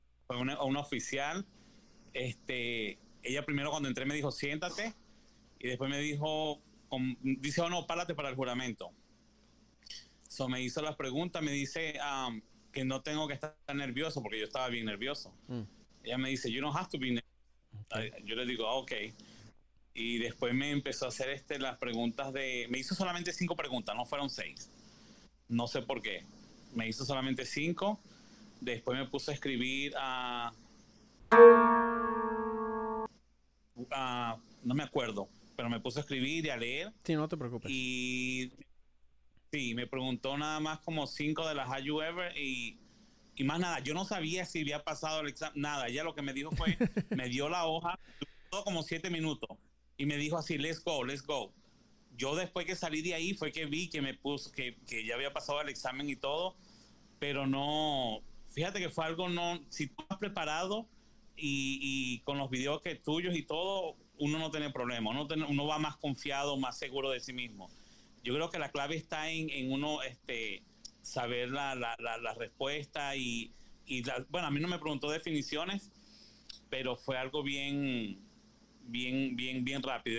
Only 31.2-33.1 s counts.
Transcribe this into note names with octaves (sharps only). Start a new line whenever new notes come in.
A3 A#3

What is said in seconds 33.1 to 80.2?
no me acuerdo, pero me puso a escribir y a leer. Sí, no te preocupes. Y Sí, me preguntó nada más como cinco de las Have You Ever y, y más nada. Yo no sabía si había pasado el examen, nada. Ella lo que me dijo fue, me dio la hoja, todo como siete minutos y me dijo así, let's go, let's go. Yo después que salí de ahí fue que vi que me puso, que, que ya había pasado el examen y todo, pero no, fíjate que fue algo no, si tú has preparado y, y con los videos que tuyos y todo, uno no tiene problema, uno, uno va más confiado, más seguro de sí mismo yo creo que la clave está en, en uno este, saber la, la, la, respuesta y, y bueno, a mí no me preguntó definiciones, pero fue algo bien, bien, bien, bien rápido.